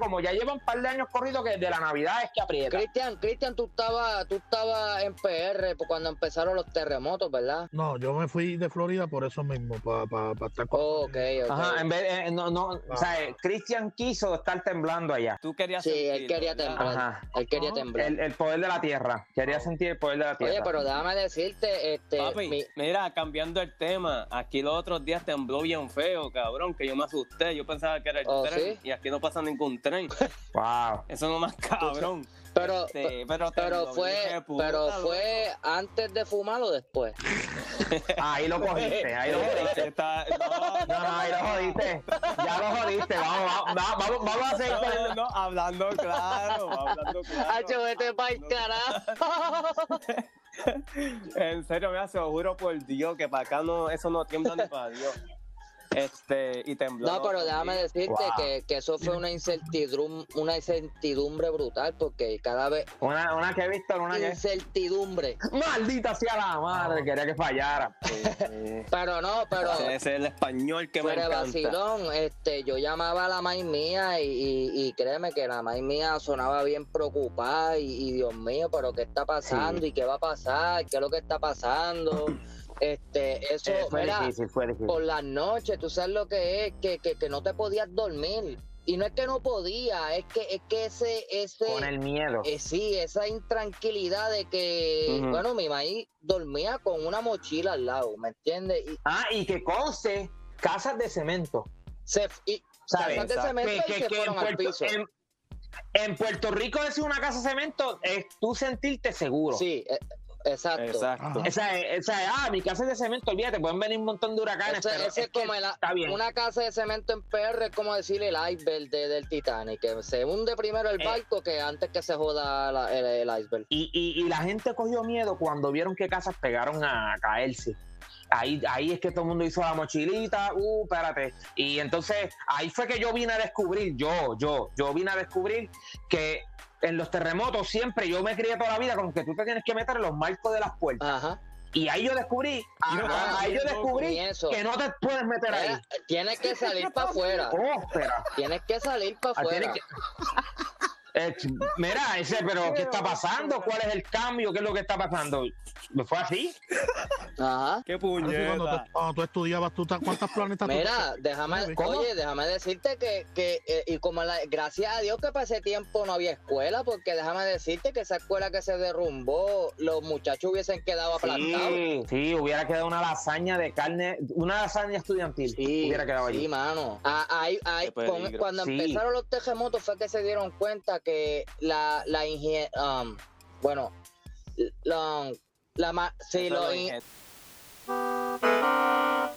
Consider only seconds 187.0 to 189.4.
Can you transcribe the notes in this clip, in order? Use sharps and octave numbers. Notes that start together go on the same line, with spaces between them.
B3 G4
G#3 A3 B3
B3 C4 D4 A#4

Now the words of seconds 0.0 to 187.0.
como ya llevan un par de años corridos, que de la Navidad es que aprieta. Cristian, Cristian, tú estabas, tú estabas en PR por cuando empezaron los terremotos, ¿verdad? No, yo me fui de Florida por eso mismo, para estar con. Oh, ok, ok. Ajá, en vez eh, no, no, o sea, eh, Christian quiso estar temblando allá. Tú querías Sí, él quería temblar. Ajá. Él quería Ah, temblar. El, el poder de la tierra. Quería sentir el poder de la tierra. Oye, pero déjame decirte, este, Papi, mi- mira, cambiando el tema, aquí los otros días tembló bien feo, cabrón, que yo me asusté. Yo pensaba que era el ¿Oh, tren sí? y aquí no pasa ningún tren. Wow. Eso no más cabrón. pero, Este, pero pero fue, puta, pero loco. fue antes de fumar o después. Ahí lo cogiste, ahí lo jodiste. Está- no, No, no, ahí lo jodiste. Ya lo jodiste. Vamos, vamos, vamos, vamos a hacer. no, no, hablando claro, hablando claro. Hacho, vete pa'l carajo. En serio, me se lo juro por Dios que para acá no, eso no tiembla ni para Dios. Este, y tembló. No, pero déjame decirte Wow. que, que eso fue una incertidumbre, una incertidumbre brutal, porque cada vez Una, una que he visto, una que. incertidumbre. Maldita sea la madre, quería que fallara. Sí. Pero no, pero Ese es el español que me encanta. vacilón, este, yo llamaba a la maíz mía y, y- y créeme que la maíz mía sonaba bien preocupada y, y Dios mío, pero ¿qué está pasando? Sí. ¿Y qué va a pasar? ¿Qué es lo que está pasando? Este, eso, Eh, fue mira, difícil, fue difícil. por las noches, tú sabes lo que es, que, que, que no te podías dormir. Y no es que no podía, es que, es que ese, ese, Con el miedo. eh, sí, esa intranquilidad de que, bueno, mi maíz dormía con una mochila al lado, ¿me entiendes? Y Ah, y que conste, casas de cemento. se, y, ¿Sabes? casas de cemento Que, y se fueron en, al Puerto, piso. en- en Puerto Rico decir una casa de cemento es tú sentirte seguro. Sí, eh, exacto. Exacto. Esa es, esa es, ah, mi casa es de cemento, olvídate, pueden venir un montón de huracanes, Ese, pero ese es como el- está bien. una casa de cemento en PR, es como decirle el iceberg de- del Titanic, que se hunde primero el Eh. barco que antes que se joda la- el, el iceberg. Y, y, y la gente cogió miedo cuando vieron que casas pegaron a caerse. Ahí, ahí es que todo el mundo hizo la mochilita, uh, espérate. Y entonces ahí fue que yo vine a descubrir, yo, yo, yo vine a descubrir que en los terremotos siempre yo me crié toda la vida con que tú te tienes que meter en los marcos de las puertas. Ajá. Y ahí yo descubrí, ah, ahí yo descubrí que no te puedes meter ahí. Tienes que salir para afuera. Tienes que salir para Ah, tienes afuera. Eh, mira, ese, pero ¿qué está pasando? ¿Cuál es el cambio? ¿Qué es lo que está pasando? ¿Me fue así? Ajá. Qué Así cuando, puñeta. tú, cuando tú estudiabas, ¿tú, ¿cuántos planetas tú Mira, déjame, ¿Cómo? oye, déjame decirte que, que eh, y como la, gracias a Dios que para ese tiempo no había escuela, porque déjame decirte que esa escuela que se derrumbó, los muchachos hubiesen quedado aplantados. Sí, sí, hubiera quedado una lasaña de carne, una lasaña estudiantil. Sí, hubiera quedado allí. sí, mano. Ah, ahí- ahí, con- cuando Sí. empezaron los terremotos fue que se dieron cuenta que la, la inge- um, bueno, la, la ma- sí, lo in- dije,